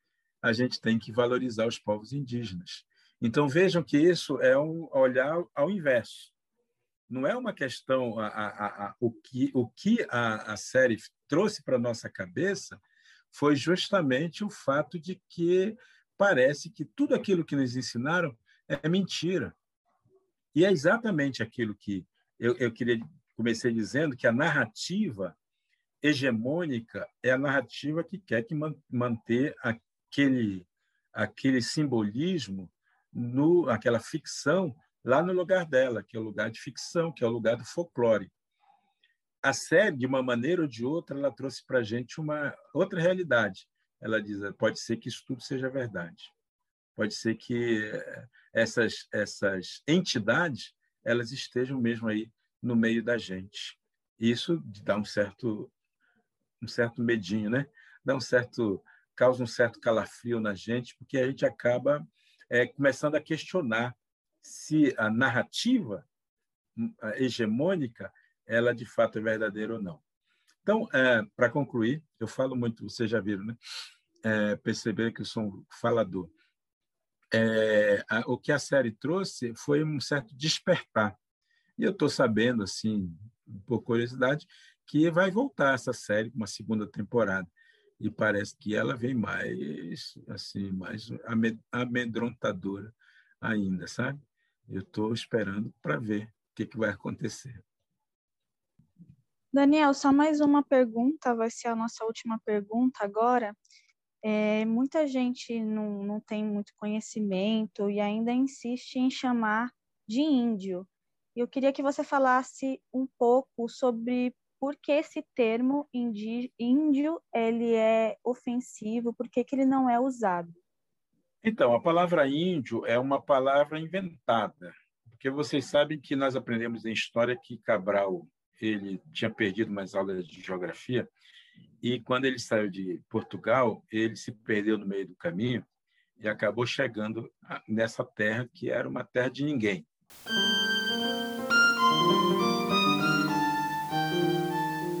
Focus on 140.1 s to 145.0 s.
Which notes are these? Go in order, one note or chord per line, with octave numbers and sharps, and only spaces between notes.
A3 G6
G3
A3
A#3
A#3
C4
C4
A#3 F6
A#3 C6
D#3
F3
G3
F3
G3
A#3 D6
G3 D#6
D3
D#3 F6
D3
A5
D#3 G5
F3
D#3
A5
F3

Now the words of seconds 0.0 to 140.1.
A gente tem que valorizar os povos indígenas. Então vejam que isso é um olhar ao inverso. Não é uma questão a, a, a, o que o que a, a série trouxe para nossa cabeça foi justamente o fato de que parece que tudo aquilo que nos ensinaram é mentira. E é exatamente aquilo que eu, eu queria comecei dizendo que a narrativa hegemônica é a narrativa que quer que manter aquele aquele simbolismo no aquela ficção lá no lugar dela, que é o lugar de ficção, que é o lugar do folclore a série, de uma maneira ou de outra, ela trouxe para a gente uma outra realidade. Ela diz: pode ser que isso tudo seja verdade. Pode ser que eh, essas, essas entidades elas estejam mesmo aí no meio da gente. Isso dá um certo um certo medinho, né? Dá um certo causa um certo calafrio na gente, porque a gente acaba é, começando a questionar se a narrativa hum, hegemônica ela de fato é verdadeira ou não. Então, é, para concluir, eu falo muito, vocês já viram, né? É, perceber que eu sou um falador. É, a, o que a série trouxe foi um certo despertar. E eu estou sabendo, assim, por curiosidade, que vai voltar essa série com uma segunda temporada. E parece que ela vem mais, assim, mais amedrontadora ainda, sabe? Eu estou esperando para ver o que, que vai acontecer. Daniel, só mais uma pergunta, vai ser a nossa última pergunta agora. É, muita gente não, não tem muito conhecimento e ainda insiste em chamar de índio. Eu queria que você falasse um pouco sobre por que esse termo índio ele é ofensivo, por que, que ele não é usado. Então, a palavra índio é uma palavra inventada, porque vocês sabem que nós aprendemos em história que Cabral ele tinha perdido umas aulas de geografia e quando ele saiu de Portugal, ele se perdeu no meio do caminho e acabou chegando nessa terra que era uma terra de ninguém,